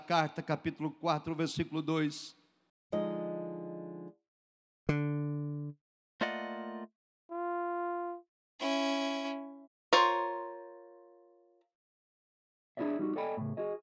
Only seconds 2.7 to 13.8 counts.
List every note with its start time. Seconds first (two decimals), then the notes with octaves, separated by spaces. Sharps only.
2.92 D3 F3 G#3 D#4 D#5
4.89 D3
6.21 A3 A#3 F4 D5 D#5 F#5
7.31 F4
8.60 C#4 E4
9.93 F4 A#4 C5 C#5
12.77 D4 E4 F#4 G#4 D5 E5
12.99 G3 D#4 F#4
13.16 A4 D5 D#5 G5 G#5 B5
13.37 A2 C#3
13.57 F#4 G#4 D#5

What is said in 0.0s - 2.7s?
carta, capítulo 4, versículo 2: